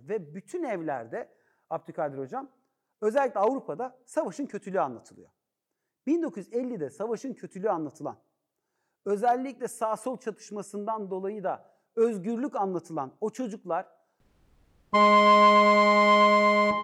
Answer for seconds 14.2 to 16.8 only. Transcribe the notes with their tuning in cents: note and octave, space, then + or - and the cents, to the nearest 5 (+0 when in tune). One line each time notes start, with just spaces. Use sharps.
G#3 +0 C6 +0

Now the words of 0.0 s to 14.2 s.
Ve bütün evlerde Abdülkadir Hocam özellikle Avrupa'da savaşın kötülüğü anlatılıyor. 1950'de savaşın kötülüğü anlatılan, özellikle sağ sol çatışmasından dolayı da özgürlük anlatılan o çocuklar